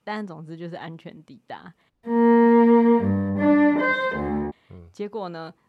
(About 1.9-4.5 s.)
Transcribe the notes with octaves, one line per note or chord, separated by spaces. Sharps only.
A#3
G2
D4
C5
D2